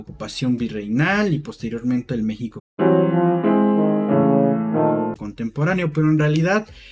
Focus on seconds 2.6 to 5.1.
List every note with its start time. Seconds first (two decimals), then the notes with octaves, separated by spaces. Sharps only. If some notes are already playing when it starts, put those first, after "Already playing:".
2.79 E3 F#3 G3 C4
3.11 F3
3.43 G#3 C4 E4
3.76 D#3
4.08 A2 C#3 E3 A3 C#4
4.73 A#2 D#3 F3 A3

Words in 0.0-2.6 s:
ocupación virreinal y posteriormente el México